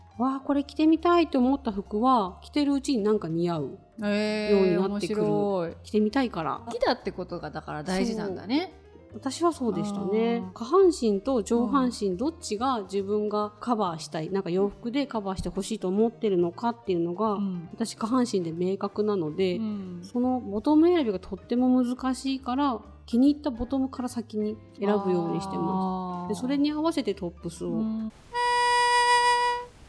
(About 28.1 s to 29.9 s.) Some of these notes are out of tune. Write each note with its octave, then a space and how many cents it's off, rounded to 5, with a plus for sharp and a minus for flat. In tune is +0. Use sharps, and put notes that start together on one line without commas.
B4 -30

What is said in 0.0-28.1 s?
わあこれ着てみたいって思った服は着てるうちになんか似合うえようになってくる。面白い。着てみたいから。好きだってことがだから大事なんだね。私はそうでしたね。下半身と上半身どっちが自分がカバーしたいなんか洋服でカバーしてほしいと思ってるのかっていうのが、うん。私下半身で明確なので、うん。そのボトム選びがとっても難しいから気に入ったボトムから先に選ぶようにしてます。でそれに合わせてトップスを